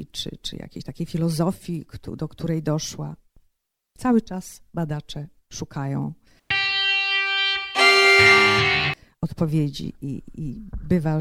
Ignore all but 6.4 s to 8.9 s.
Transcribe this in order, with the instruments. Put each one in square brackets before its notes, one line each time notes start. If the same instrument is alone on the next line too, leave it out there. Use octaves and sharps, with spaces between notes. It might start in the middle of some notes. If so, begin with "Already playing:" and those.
[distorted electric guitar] G4
[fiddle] G4 F5
[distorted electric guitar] G#2
D3 F#4